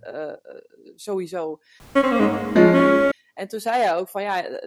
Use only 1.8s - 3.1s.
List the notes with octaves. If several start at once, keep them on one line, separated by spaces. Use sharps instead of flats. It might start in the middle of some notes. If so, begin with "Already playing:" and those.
C#4
C4
A#3
G#2 G#3
F3 G#3 C#4 F4
C#4